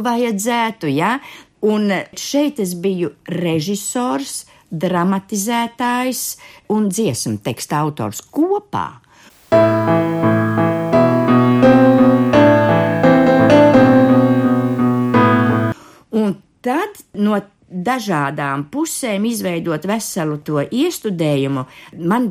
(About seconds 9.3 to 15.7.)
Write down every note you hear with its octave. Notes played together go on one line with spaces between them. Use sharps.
A2 E4
E3
A2
E3
B2 E4
B2
B2 C4
B2
A2 D4
E3
E3 C4
C4
A2
D4
B2 C4
B2
B2
B2
A2 B3
A2